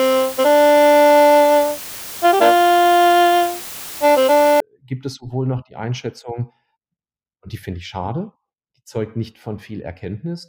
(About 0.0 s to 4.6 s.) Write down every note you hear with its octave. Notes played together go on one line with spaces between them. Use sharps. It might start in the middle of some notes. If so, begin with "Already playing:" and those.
Already playing: C4
C4
D4
F4
G4
A#3 D4 F4
D4
C4
D4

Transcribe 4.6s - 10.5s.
gibt es sowohl noch die Einschätzung, und die finde ich schade, die zeugt nicht von viel Erkenntnis.